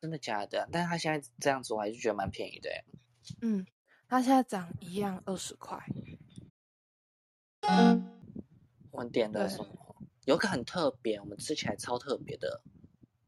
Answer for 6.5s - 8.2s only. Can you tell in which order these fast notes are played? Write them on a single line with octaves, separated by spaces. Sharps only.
G#4 F#3 D4 A#3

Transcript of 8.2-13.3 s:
我们点的对什么？有个很特别，我们吃起来超特别的，